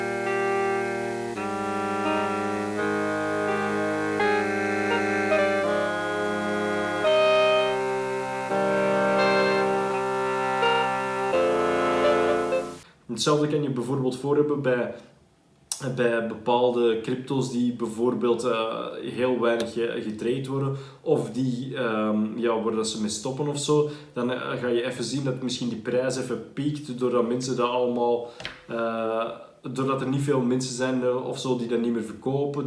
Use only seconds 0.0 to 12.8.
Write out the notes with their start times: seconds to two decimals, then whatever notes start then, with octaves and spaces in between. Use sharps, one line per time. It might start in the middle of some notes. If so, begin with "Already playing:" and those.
Already playing: A#2 G3
0.27 G4
1.34 G#2 G3
2.06 D#4
2.77 G#2 D#3 G#3
3.48 G4
4.20 G#2 G3 G#4
4.90 A#4
5.31 D#5
5.38 D5
5.62 G#2 F3 G#3
7.04 C3 G3 D#5
8.48 C3 D#3 G3
9.19 C5
9.90 C3 G3
10.61 A#4
11.32 F2 D3 F3 G#3 C5
12.04 D5
12.27 D5
12.52 C5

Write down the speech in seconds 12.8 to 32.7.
Hetzelfde kan je bijvoorbeeld voor hebben bij, bij bepaalde crypto's die bijvoorbeeld heel weinig getraind worden, of die um, ja, dat ze mee stoppen of zo. Dan ga je even zien dat misschien die prijs even piekt, doordat mensen dat allemaal doordat er niet veel mensen zijn eh, of zo die dat niet meer verkopen.